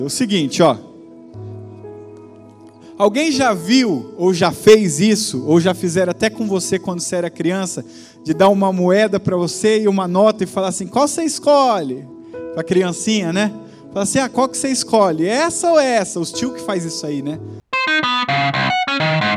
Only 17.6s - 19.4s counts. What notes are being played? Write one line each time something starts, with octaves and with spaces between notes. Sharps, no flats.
C5
D#4
B3
C#3
C2
F#5
C#4
D#3
G#2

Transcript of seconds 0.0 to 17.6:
É o seguinte, ó. Alguém já viu ou já fez isso, ou já fizeram até com você quando você era criança, de dar uma moeda para você e uma nota e falar assim: qual você escolhe? Para criancinha, né? Fala assim: ah, qual que você escolhe? Essa ou essa? Os tios que faz isso aí, né?